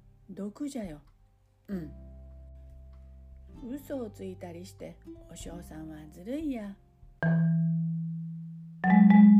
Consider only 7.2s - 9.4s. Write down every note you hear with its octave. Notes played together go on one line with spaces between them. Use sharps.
E3
F#3
G#3
G#3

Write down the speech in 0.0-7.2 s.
毒じゃよ。うん。嘘をついたりしてお嬢さんはずるいや。